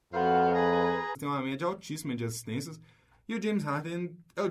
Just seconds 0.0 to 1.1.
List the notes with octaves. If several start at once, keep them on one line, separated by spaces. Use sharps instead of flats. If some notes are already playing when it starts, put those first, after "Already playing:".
F2 B3 F4 F#4 C5 F5
G#4 B4 G#5 A#5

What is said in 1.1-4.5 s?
tem uma média altíssima de assistências. E o James Harden é o